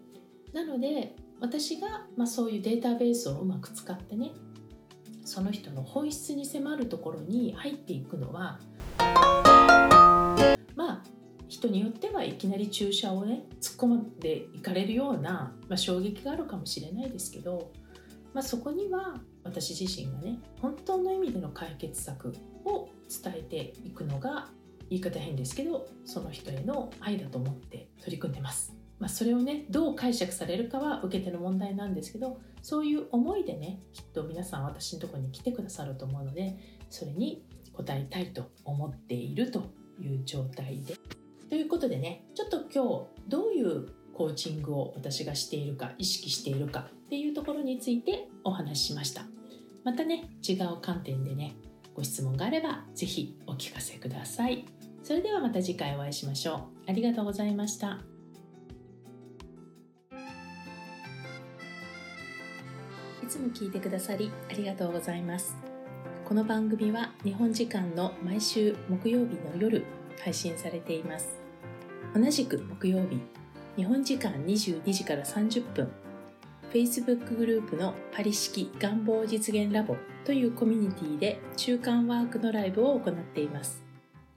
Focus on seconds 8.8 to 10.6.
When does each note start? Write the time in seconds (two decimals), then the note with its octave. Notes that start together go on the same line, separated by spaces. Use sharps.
9.00 F3 A#4
9.16 C5
9.22 C#5
9.45 A#3 C#4 F4 A4 D#5
9.69 F5
9.91 F3 D#5
10.37 C#4 F4 A4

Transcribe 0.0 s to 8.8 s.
なので私が、まあ、そういうデータベースをうまく使ってねその人の本質に迫るところに入っていくのは